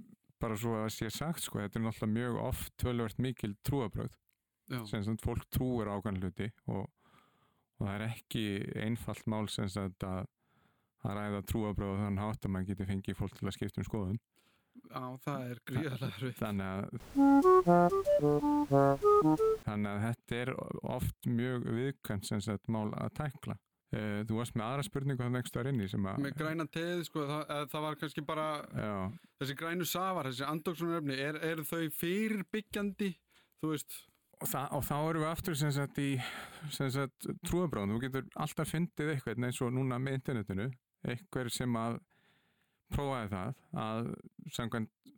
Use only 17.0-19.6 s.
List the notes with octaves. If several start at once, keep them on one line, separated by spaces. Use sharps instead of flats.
C#4
F#4
F3
G4
D5
D3
D4
C#3
G#4
D#3
A4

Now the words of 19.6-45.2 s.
þannig að þetta er oft mjög viðkvæmt sem sagt mál að tækla. Uh, þú varst með aðra spurningu þannig ekki stöðar inni sem að Með græna teð, sko, það, eða það var kannski bara já, þessi grænu safar, þessi andóksunarefni, er, er þau fyrirbyggjandi, þú veist, og, það, og þá erum við aftur sem sagt í trúabráðum, þú getur alltaf fyndið eitthvað eins og núna með internetinu. Eitthvað sem að prófaði það að samkvæmt